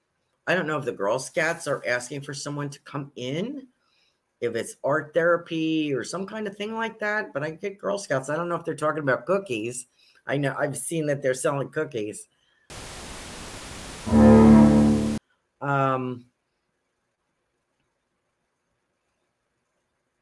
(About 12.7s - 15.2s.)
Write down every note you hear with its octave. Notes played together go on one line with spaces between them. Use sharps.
D2 A2